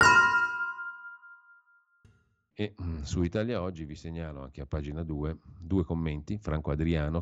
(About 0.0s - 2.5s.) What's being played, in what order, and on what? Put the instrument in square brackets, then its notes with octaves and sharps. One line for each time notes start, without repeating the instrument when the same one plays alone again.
[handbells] B5 C6 A#6 [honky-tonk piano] F6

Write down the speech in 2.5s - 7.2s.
E mm, su Italia Oggi vi segnalo anche a pagina 2 due commenti, Franco Adriano